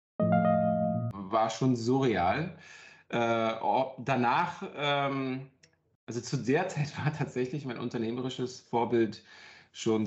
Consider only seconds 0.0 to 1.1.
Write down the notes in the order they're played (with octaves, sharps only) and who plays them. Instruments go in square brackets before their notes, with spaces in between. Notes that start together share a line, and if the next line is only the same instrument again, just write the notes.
[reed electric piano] A2 F3 A3 D#5
F5
D#5
A#2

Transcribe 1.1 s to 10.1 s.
war schon surreal. Äh, danach, ähm, also zu der Zeit war tatsächlich mein unternehmerisches Vorbild schon